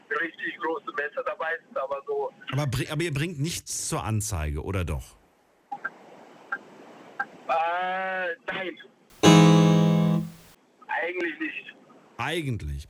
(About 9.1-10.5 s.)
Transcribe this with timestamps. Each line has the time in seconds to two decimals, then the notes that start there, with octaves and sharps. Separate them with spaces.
9.24 G#2 E3